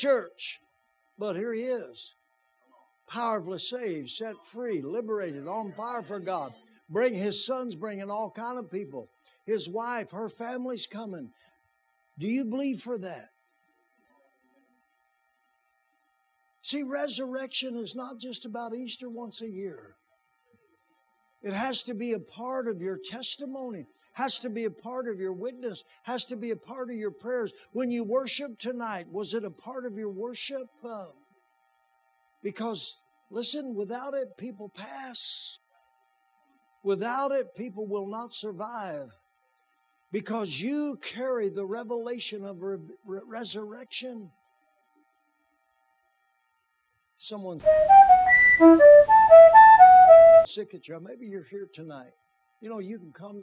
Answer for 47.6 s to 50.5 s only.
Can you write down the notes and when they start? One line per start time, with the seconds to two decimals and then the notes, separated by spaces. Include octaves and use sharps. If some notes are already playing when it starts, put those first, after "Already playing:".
47.64 D#5
47.88 G5
48.08 F#5
48.27 B6
48.59 E4
48.78 D5
49.08 A5
49.29 E5
49.53 A5
49.78 F#5
50.07 E5